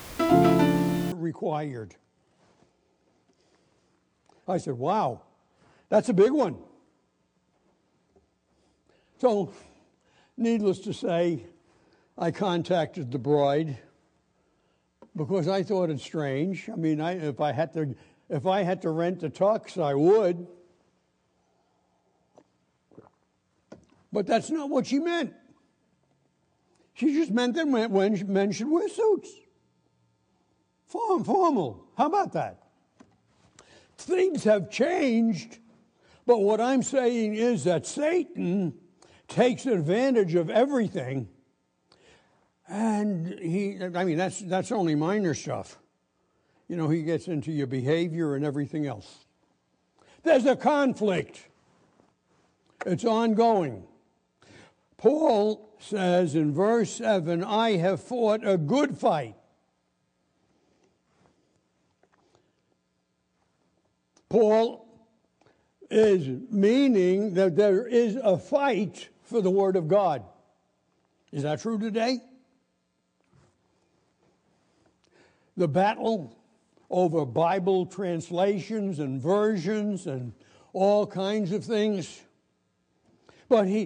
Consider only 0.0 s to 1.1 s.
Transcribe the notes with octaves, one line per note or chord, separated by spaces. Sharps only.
E4
C#3 F3 A3 F4
E4
D4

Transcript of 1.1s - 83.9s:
required. I said, wow, that's a big one. So, needless to say, I contacted the bride because I thought it strange. I mean, I, if I had to, if I had to rent a tux, I would. But that's not what she meant. She just meant that men should wear suits. Form, formal. How about that? Things have changed, but what I'm saying is that Satan takes advantage of everything and he, I mean, that's, that's only minor stuff. You know, he gets into your behavior and everything else. There's a conflict, it's ongoing. Paul says in verse 7 I have fought a good fight. Paul is meaning that there is a fight for the Word of God. Is that true today? the battle over Bible translations and versions and all kinds of things. But he